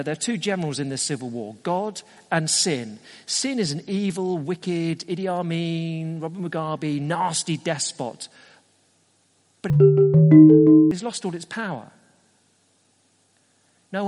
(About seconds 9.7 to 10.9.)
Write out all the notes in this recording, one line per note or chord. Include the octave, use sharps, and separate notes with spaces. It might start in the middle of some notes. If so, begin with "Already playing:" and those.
Already playing: D3
G4
G4
D#3
D#4
A4
D#4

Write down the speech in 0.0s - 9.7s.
there are two generals in this civil war God and sin. Sin is an evil, wicked, Idi Amin, Robert Mugabe, nasty despot, but